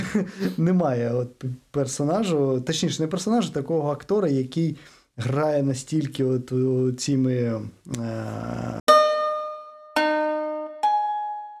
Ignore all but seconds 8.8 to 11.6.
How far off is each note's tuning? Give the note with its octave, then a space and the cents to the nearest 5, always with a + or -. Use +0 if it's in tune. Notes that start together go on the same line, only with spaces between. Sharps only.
D#5 -35
D#4 -30
G#5 +15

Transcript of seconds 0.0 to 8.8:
немає от персонажу, точніше, не персонажу, такого актора, який грає настільки от цими е,